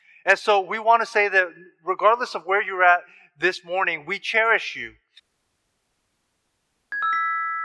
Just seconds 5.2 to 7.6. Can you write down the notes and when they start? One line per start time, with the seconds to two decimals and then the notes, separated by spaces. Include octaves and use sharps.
6.92 G#6
7.02 E6
7.13 B6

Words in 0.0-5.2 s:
And so we want to say that regardless of where you're at this morning, we cherish you.